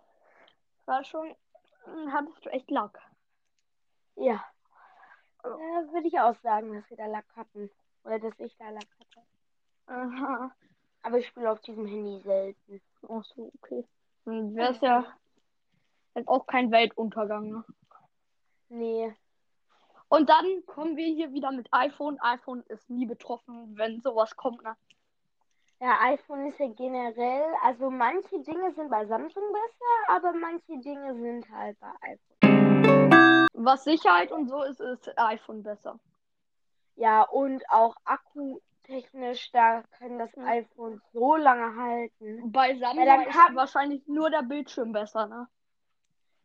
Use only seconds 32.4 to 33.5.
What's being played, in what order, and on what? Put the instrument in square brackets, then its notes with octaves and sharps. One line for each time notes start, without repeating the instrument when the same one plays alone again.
[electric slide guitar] D3 G3 C4 [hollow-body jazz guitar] G#3
[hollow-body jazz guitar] A4 C#5
[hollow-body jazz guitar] C3 E4 F#5 [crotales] D6 G6 G#6